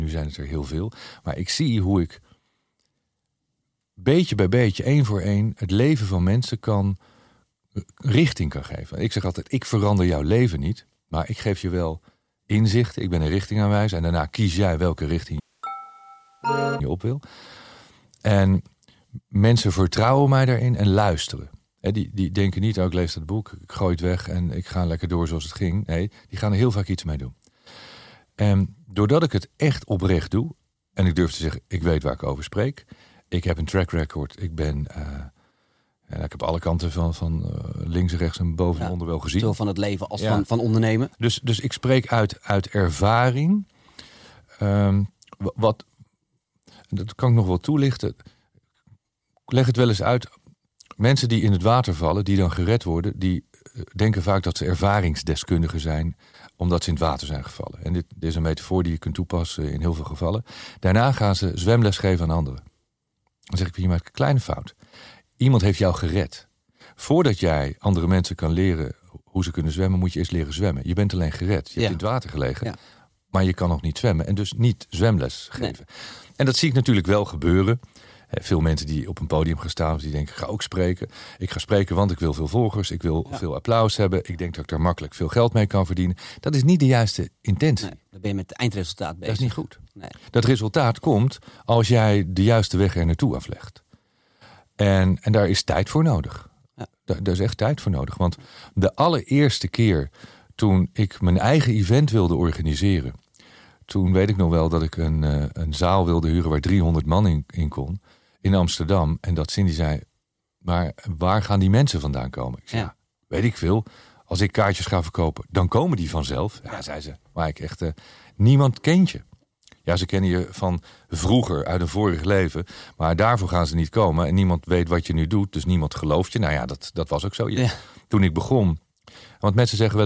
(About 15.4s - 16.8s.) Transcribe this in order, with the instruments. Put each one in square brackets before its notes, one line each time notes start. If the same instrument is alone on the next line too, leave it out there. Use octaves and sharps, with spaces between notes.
[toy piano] G5 E6
[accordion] C#3 A#3 F6 [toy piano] A4 A#5